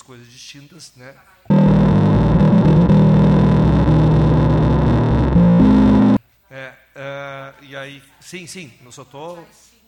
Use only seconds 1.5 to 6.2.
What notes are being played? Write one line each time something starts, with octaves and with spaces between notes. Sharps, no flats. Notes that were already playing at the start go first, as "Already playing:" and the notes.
Already playing: D#3 G3
A#1
G#2
A#1
F3
A#2 D#3 G3
F3 G#3
C2 D#3 G3
F3
A#2 D#3 G3
C2
A#2
C2
A#2 D#3
C2
A#2
C2
A#2
C2
A#2 F3
C2 G#3 C4
A#2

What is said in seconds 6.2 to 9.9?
É, é, e aí, sim, sim, não só estou